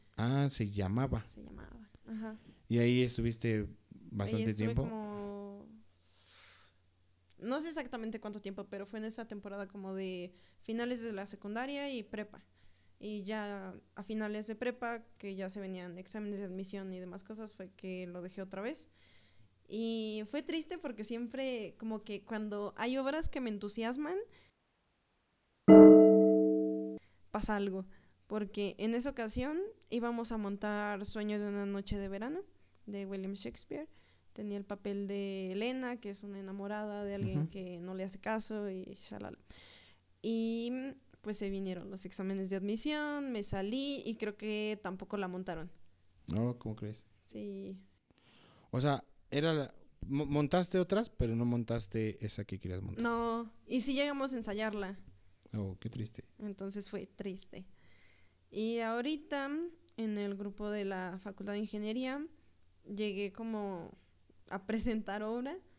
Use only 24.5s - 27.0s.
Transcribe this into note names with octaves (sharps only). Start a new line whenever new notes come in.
G3 D#4 A4 E5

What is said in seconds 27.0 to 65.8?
pasa algo. Porque en esa ocasión íbamos a montar Sueño de una noche de verano de William Shakespeare. Tenía el papel de Elena, que es una enamorada de alguien que no le hace caso y shalala. Y pues se vinieron los exámenes de admisión, me salí y creo que tampoco la montaron. No, ¿cómo crees? Sí. O sea, era la- montaste otras, pero no montaste esa que querías montar. No, y sí llegamos a ensayarla, Oh, qué triste. entonces fue triste. Y ahorita en el grupo de la Facultad de Ingeniería llegué como a presentar obra,